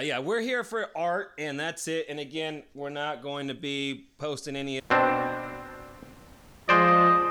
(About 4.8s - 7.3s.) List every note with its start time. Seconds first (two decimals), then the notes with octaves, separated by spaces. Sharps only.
4.90 B2 C4 D4
6.69 F3 G#3 C5 D5 D#5